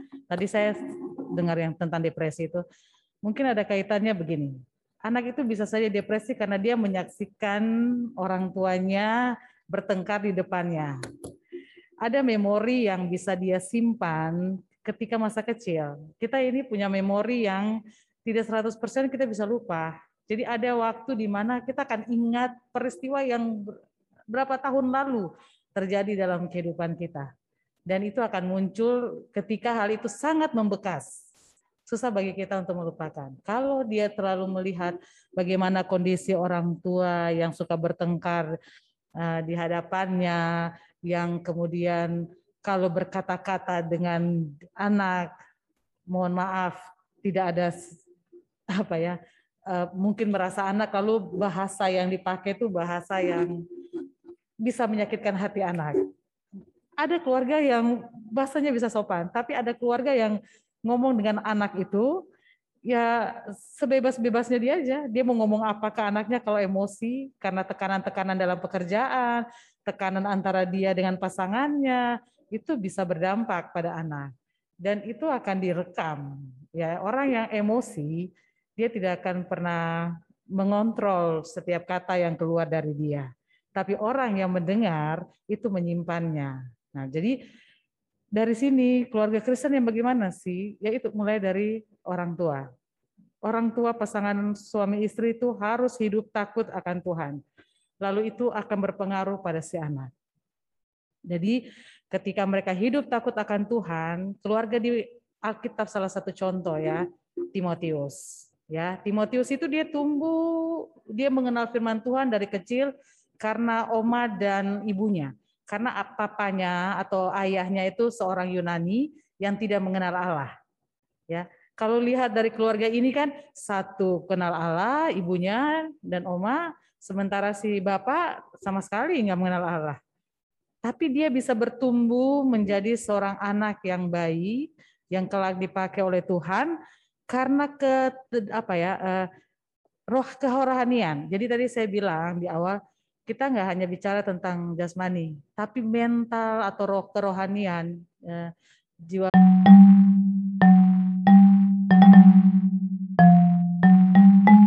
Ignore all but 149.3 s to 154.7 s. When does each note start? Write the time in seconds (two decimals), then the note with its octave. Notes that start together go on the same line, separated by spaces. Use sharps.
149.34 F#3
149.66 G3
150.62 F#3
151.27 G3
151.91 F#3
152.02 G3
152.13 F#3
153.19 F3
153.83 F#3
154.15 G3
154.47 G#3